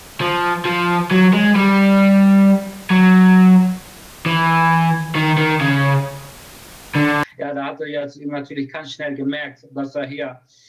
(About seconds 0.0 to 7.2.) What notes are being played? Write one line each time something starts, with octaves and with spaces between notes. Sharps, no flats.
F3
F3
F#3
G#3
G3
F#3
E3
D#3
D#3
C#3
D3